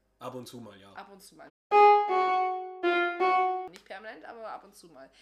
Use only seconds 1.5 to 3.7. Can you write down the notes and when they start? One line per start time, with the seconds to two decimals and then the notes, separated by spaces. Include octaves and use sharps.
1.72 G#4
2.09 F#4
2.84 F4
3.21 F#4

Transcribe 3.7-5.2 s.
Nicht permanent, aber ab und zu mal.